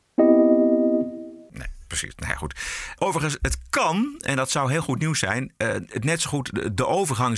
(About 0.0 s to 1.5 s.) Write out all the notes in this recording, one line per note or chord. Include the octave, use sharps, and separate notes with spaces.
B3 C4 E4 G4 D#5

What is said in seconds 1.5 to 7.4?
Nee, precies. Nou ja, goed. Overigens, het kan, en dat zou heel goed nieuws zijn, eh, het net zo goed de, overgang